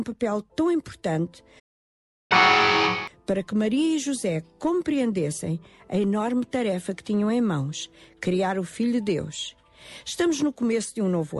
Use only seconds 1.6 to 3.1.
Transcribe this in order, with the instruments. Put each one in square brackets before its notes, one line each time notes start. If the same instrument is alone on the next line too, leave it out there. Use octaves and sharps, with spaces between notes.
[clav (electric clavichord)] A2 F#3 G3 [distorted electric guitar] G#4 F#5